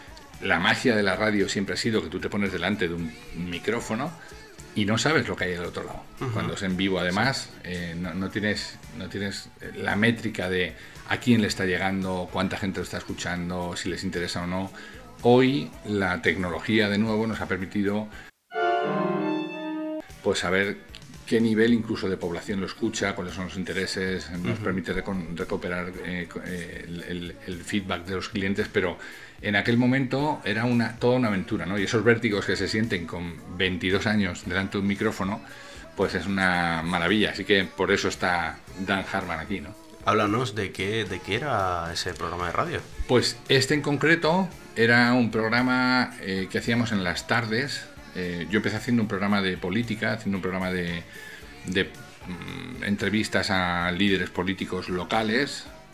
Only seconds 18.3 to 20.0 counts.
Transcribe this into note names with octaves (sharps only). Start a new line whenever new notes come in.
F4 F#4 A4 D5 F5 F#5
D#3 F3 G3 D#4 F#4 C5
A5
D#4